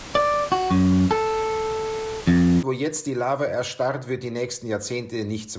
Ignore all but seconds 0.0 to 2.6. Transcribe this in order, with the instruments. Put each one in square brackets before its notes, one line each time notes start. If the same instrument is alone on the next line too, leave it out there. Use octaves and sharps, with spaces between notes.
[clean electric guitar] D5
F#4
F#2
A4
F2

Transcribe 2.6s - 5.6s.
wo jetzt die Lava erstarrt, wird die nächsten Jahrzehnte nichts